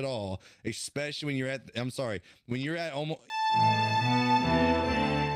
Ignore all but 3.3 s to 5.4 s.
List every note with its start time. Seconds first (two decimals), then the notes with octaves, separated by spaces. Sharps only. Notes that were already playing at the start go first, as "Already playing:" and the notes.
Already playing: A5
3.53 A2 E3 G#3
3.97 B2 B3
4.42 E2 C3 E3
4.84 D2 D3 A3 C4 A5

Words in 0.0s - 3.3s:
all. Especially when you're at, I'm sorry, when you're at almost,